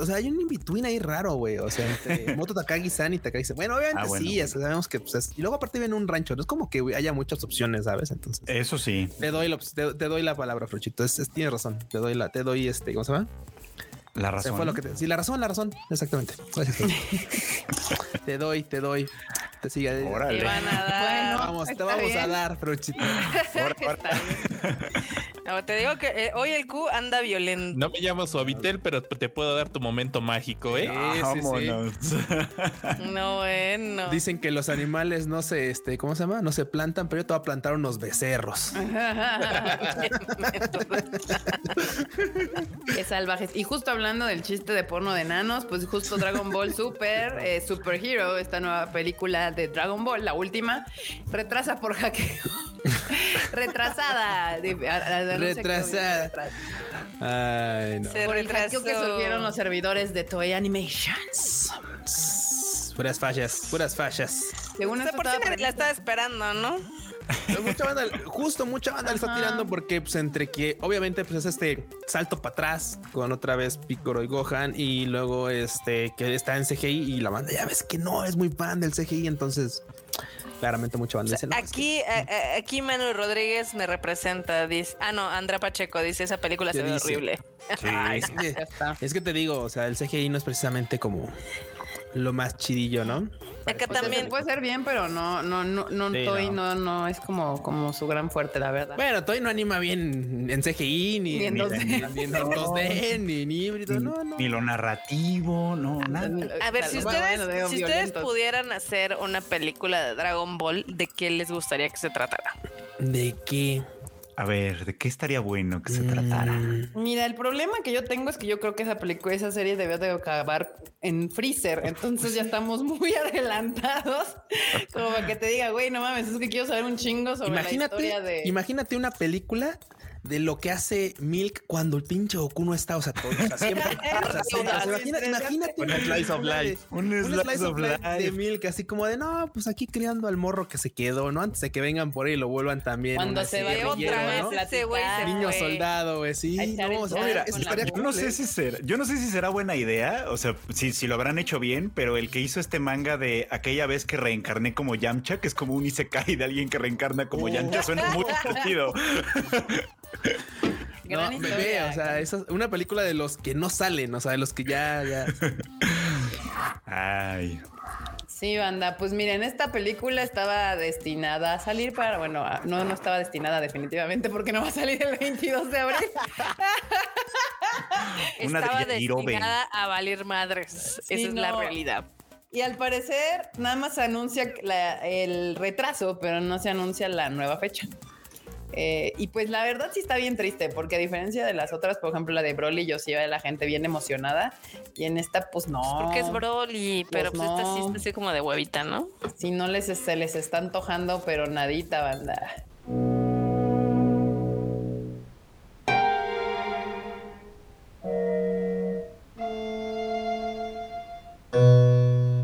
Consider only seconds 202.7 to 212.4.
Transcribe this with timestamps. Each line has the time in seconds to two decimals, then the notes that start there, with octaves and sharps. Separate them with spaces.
202.88 B1 B3
205.88 G#3 G4 A#4 F5 G5
208.04 F#3 A#4 D#5 E5
209.39 A3 F5
211.53 B2